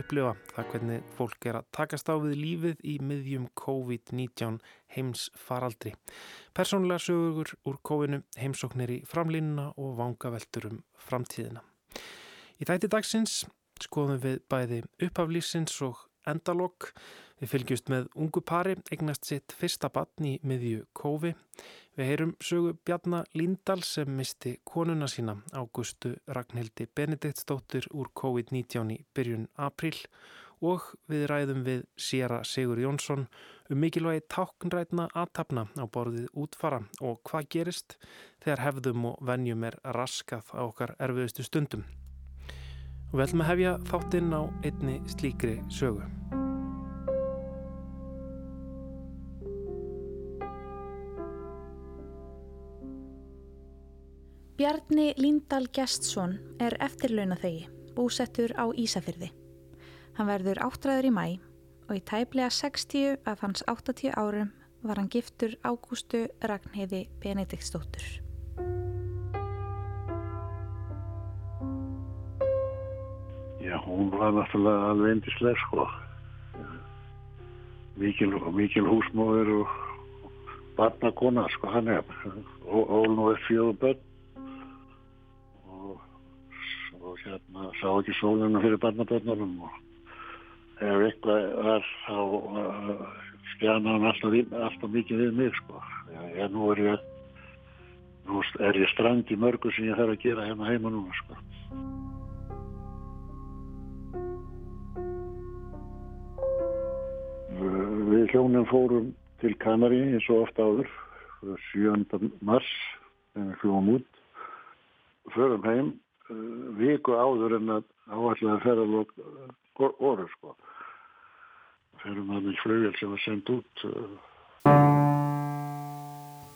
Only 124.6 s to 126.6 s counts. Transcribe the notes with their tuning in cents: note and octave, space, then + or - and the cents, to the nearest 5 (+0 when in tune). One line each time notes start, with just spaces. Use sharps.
D3 -25